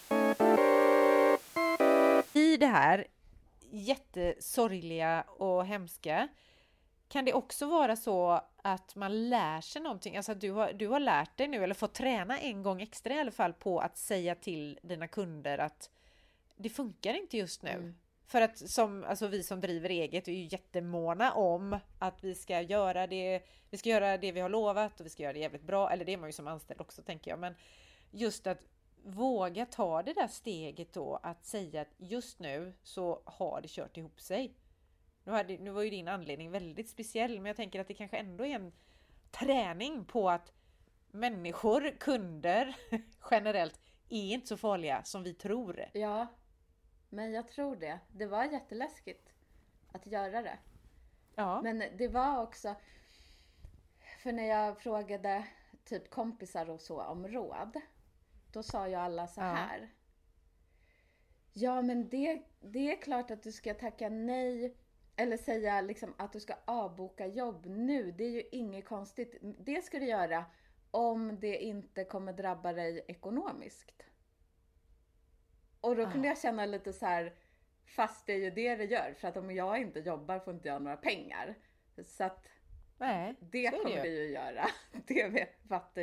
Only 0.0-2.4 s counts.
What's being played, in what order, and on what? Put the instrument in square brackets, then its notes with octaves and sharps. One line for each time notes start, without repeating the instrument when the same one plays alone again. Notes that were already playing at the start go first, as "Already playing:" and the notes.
[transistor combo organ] A3 C#4 D#4 C#5 G#5
A3 D4 E4 F4 G4 A4
D4 G4 A#4 C5 C#5
E4 C6
C#4 E4 G4 B4 D5 D#5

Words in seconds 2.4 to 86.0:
i det här jättesorgliga och hemska kan det också vara så att man lär sig någonting, alltså att du har, du har lärt dig nu eller fått träna en gång extra i alla fall på att säga till dina kunder att det funkar inte just nu. Mm. För att som, alltså vi som driver eget är ju jättemåna om att vi ska göra det, vi ska göra det vi har lovat och vi ska göra det jävligt bra, eller det är man ju som anställd också tänker jag, men just att våga ta det där steget då att säga att just nu så har det kört ihop sig. Nu, hade, nu var ju din anledning väldigt speciell, men jag tänker att det kanske ändå är en träning på att människor, kunder generellt, är inte så farliga som vi tror. Ja, men jag tror det. Det var jätteläskigt att göra det. Ja. Men det var också, för när jag frågade typ kompisar och så om råd, då sa ju alla så här. Ja, ja men det, det är klart att du ska tacka nej eller säga liksom att du ska avboka jobb nu, det är ju inget konstigt. Det ska du göra om det inte kommer drabba dig ekonomiskt. Och då kunde ah. jag känna lite så här, fast det är ju det det gör, för att om jag inte jobbar får inte jag några pengar. Så att Nej, det kommer det ju. göra. Det fattar